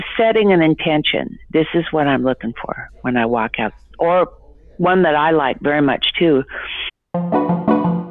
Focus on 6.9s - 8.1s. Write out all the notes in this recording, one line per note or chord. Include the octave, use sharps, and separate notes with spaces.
F3
A3 D4 F#4 B4
F3
A3 D4 F#4 B4
F3